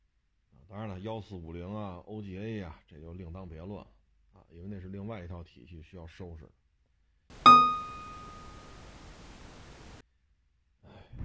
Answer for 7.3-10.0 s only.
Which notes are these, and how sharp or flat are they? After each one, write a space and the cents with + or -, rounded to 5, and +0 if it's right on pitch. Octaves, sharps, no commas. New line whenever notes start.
D#6 -10